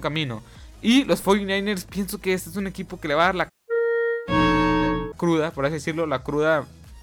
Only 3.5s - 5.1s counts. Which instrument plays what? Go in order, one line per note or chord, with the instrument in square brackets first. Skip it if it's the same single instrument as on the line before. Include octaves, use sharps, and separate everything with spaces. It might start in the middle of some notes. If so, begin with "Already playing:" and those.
[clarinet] A#4
[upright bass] E1 A#1 [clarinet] D#4 [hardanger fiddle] A4 C#5